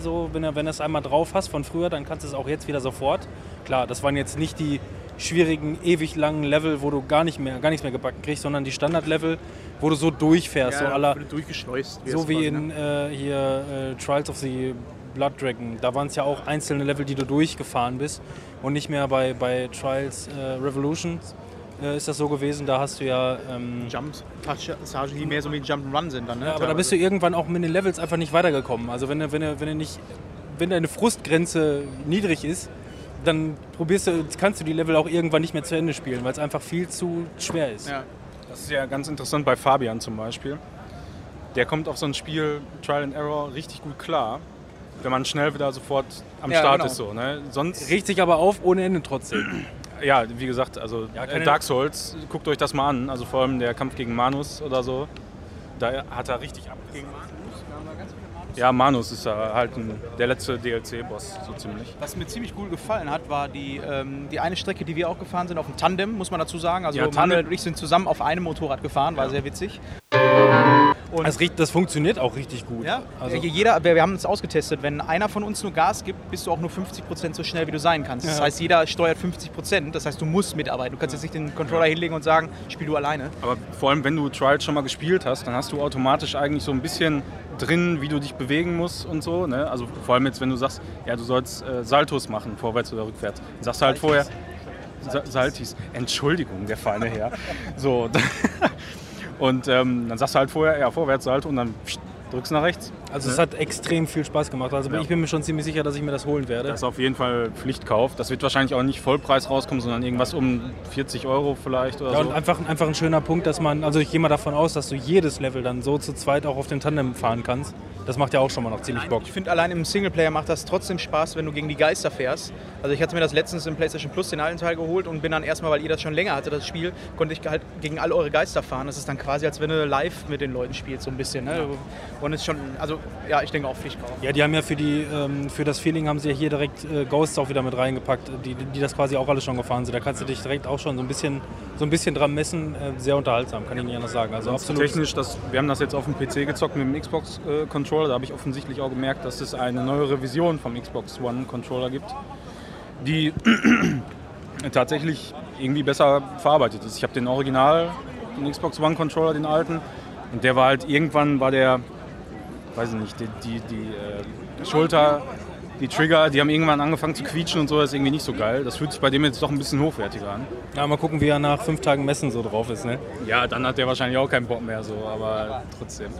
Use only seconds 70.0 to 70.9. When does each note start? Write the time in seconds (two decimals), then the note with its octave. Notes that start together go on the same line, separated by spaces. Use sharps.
70.12 C3 D4
70.35 G#2
70.50 B2 D#3
70.64 D3 B5